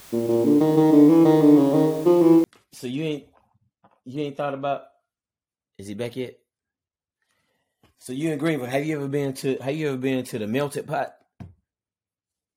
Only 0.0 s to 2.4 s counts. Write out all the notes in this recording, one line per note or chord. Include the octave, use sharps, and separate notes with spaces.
A#2
A#2
D3
D#3
D#3
D3
E3
D#3
D3
C#3
D#3
F3
E3